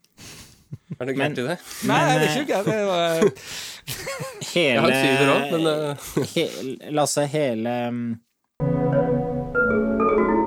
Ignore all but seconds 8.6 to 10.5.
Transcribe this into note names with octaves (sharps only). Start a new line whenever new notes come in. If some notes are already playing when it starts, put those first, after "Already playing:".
Already playing: C#3 E3 B3
C#5
A2 F#3 A3 C#4 B4
G#4
A4
G#4
F#4
E4